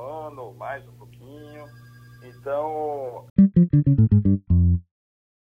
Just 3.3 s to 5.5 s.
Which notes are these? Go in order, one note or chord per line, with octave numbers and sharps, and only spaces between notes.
G3
F3
D3
C#3
A2
G#2
G2
F2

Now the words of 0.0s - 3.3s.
ano, mais um pouquinho. Então,